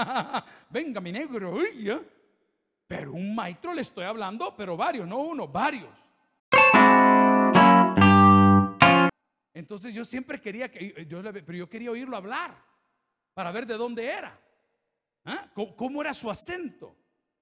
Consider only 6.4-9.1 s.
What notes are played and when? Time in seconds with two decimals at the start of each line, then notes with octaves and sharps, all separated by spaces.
6.53 C5 C#5 A5
6.74 G#3 C4 D4 E4 F#4
7.55 F#3 A#3 C#4 E4
7.97 G2 G4
8.82 F3 C#4 F4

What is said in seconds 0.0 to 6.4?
Venga, mi negro. Pero un maestro le estoy hablando, pero varios, no uno, varios.